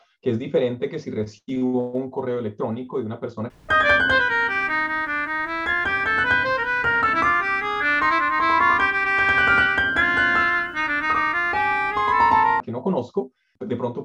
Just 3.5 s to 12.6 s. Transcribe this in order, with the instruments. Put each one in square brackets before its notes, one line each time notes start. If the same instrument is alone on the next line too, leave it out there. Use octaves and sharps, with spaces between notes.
[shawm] D#5 [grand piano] G6
[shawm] D5 [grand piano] G#6
[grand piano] G6
F#6
[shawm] C5 [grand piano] G6
[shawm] B4
A#4
G4
D#4
D#4
D4
D#4
E4
[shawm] F4 [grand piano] G#6
[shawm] G4 [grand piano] G6
[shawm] A4 [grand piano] G6
[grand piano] F#6
[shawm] B4
[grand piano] G6
[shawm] C5
A#4
B4
[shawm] A#4 [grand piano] F6
[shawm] A4 [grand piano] E6
[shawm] E4
[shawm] F4 [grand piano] D6
[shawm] G4
G#4
D4
[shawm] D#4 [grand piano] C6
[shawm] E4
D4
D#4
[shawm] E4 [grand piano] C6
[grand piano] B5
[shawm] F4 [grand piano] C#6
[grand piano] D6
[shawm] G4 [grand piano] G6
[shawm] G4
G4
[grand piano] G6
G6
F#6
F6
F#6
G6
[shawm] F4 [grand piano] G#6
[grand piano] F#6
E6
[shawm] D#4
D4
D#4
[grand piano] D#6
[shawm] D#4 [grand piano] D6
[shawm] F4
[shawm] G4 [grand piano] G#5
[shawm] G#4 [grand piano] C6
[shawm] A4 [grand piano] B5
[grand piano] A#5
[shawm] A4 [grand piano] A5
[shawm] A#4